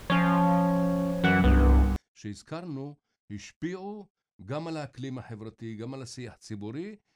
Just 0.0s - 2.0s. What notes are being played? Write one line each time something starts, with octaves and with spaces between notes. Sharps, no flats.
F3 C#4 C#5
F#2 E3 F#5
C2 G2 B3